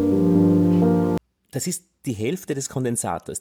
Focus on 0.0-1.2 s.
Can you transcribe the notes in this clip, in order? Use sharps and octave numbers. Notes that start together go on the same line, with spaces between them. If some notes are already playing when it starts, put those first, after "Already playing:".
Already playing: G2 A#3
F3 G3
G2
G3
A#3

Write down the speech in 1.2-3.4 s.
das ist die Hälfte des Kondensators.